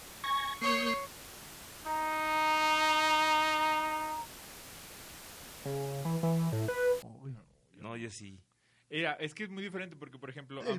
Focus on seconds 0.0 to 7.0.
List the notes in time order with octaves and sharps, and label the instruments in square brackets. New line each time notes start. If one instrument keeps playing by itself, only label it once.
[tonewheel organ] G#5 G#6 A#6 [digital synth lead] C#6
[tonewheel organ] A#3 D#6 G6 [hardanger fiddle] C#5 C#6 [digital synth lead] C7
[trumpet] D#4 [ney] A#5
[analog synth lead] C#3
E3
E3
A2
B4